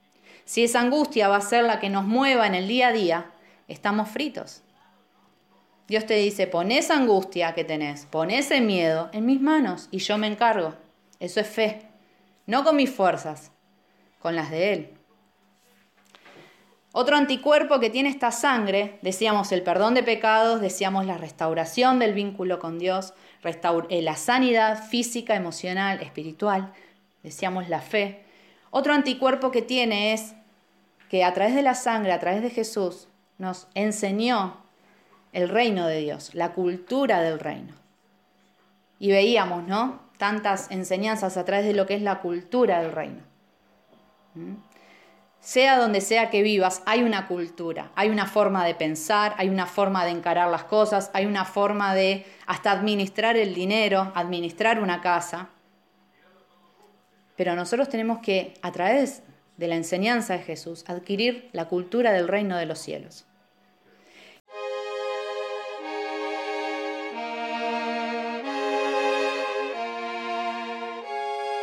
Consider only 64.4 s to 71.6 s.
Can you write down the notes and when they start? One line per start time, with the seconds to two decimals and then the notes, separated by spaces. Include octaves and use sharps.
64.51 G#4 C5 D#5 G#5
65.82 D#4 G#4 C#5 G5
67.13 A#3 D#4 A#4
68.43 C#4 G#4 C5 D#5 G#5
69.75 A#3 F4 A#4
71.05 G#4 C#5 F5 G#5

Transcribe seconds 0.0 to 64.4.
Si esa angustia va a ser la que nos mueva en el día a día, estamos fritos. Dios te dice, pon esa angustia que tenés, pon ese miedo en mis manos y yo me encargo. Eso es fe. No con mis fuerzas, con las de Él. Otro anticuerpo que tiene esta sangre, decíamos el perdón de pecados, decíamos la restauración del vínculo con Dios, eh, la sanidad física, emocional, espiritual, decíamos la fe. Otro anticuerpo que tiene es que a través de la sangre, a través de Jesús, nos enseñó el reino de Dios, la cultura del reino. Y veíamos, ¿no? Tantas enseñanzas a través de lo que es la cultura del reino. ¿Mm? Sea donde sea que vivas, hay una cultura, hay una forma de pensar, hay una forma de encarar las cosas, hay una forma de hasta administrar el dinero, administrar una casa. Pero nosotros tenemos que, a través de la enseñanza de Jesús, adquirir la cultura del reino de los cielos